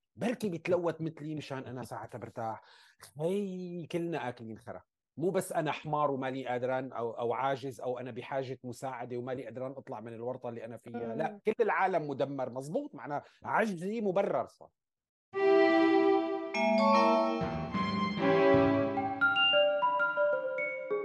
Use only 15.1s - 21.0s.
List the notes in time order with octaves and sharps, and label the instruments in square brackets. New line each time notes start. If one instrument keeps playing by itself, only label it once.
[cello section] E4 G4
[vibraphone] G#3 A#3 E5 G#5
C#5 A5 C#6
A#3 E4 A#4 E5 G5 E6
[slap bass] D#2 F3
[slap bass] G#2 F#3 G3 [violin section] C6
[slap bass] E3 [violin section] C#4 E4 G4
[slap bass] G#2
[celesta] G5
F6
F7
D5
B5
F6
D5
C5
C#7
G#4